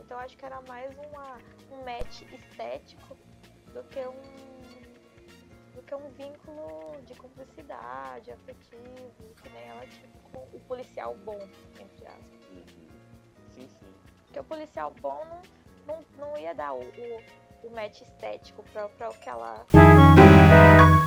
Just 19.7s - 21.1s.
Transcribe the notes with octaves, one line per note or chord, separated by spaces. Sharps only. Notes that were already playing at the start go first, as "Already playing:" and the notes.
F2 D#3 E4 G#4 A5
C#4 C#6
G#2 G3 C4 E4 C#5 G5
D#4 B4 E5
C#6 G#6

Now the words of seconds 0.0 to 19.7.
Então eu acho que era mais uma, um match estético do que um do que um vínculo de cumplicidade, afetivo, que nem ela tinha com o policial bom, entre aspas. Uhum. Sim, sim. Porque o policial bom não, não, não ia dar o, o, o match estético pra, pra o que ela.